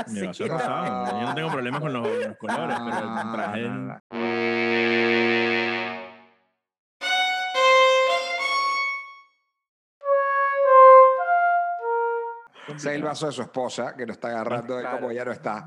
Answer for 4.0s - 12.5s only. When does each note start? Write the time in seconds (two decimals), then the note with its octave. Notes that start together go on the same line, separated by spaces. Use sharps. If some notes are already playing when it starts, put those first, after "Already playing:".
4.13 F#2 A#2
7.02 F#5
7.55 C5
8.08 F5
8.40 C#6
10.04 C#5
10.65 C5
11.19 F5
11.81 A#4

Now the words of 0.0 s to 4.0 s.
Mi vaso es rosado. Yo no tengo problemas con los, colores, pero traje...